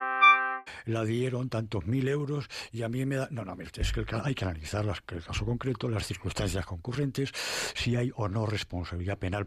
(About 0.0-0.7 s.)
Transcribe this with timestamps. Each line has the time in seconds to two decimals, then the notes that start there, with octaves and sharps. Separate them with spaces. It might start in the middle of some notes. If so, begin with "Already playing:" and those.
Already playing: C4 G4
0.21 D6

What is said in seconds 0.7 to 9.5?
la dieron tantos mil euros y a mí me da... No, no, es que hay que analizar el caso concreto, las circunstancias concurrentes, si hay o no responsabilidad penal.